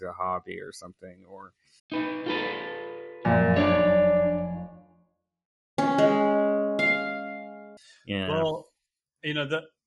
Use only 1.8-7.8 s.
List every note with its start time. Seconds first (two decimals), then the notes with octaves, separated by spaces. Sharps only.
1.92 D#4 B4
2.26 F4 A4 B4
3.25 F#2 A#2 F3
3.56 F1 D4 C#5 D5
5.78 C#4
5.98 G#3
6.79 F5